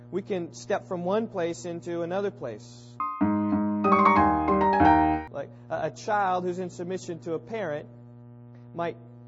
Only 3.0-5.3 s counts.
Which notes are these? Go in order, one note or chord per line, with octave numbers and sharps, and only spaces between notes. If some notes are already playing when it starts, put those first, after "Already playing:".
Already playing: C6 D#6
G#2
G#2
G3 D#6
C#6
C6
A#5 C#6
D#2 G#5 C6
G3 C6
A#5
G#5
D#2
G5 A#5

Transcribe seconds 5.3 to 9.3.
Like a, a child who's in submission to a parent might